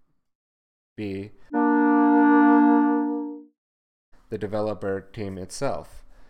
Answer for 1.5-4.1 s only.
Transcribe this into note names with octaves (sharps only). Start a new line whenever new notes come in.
A#3 D4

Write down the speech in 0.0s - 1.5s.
be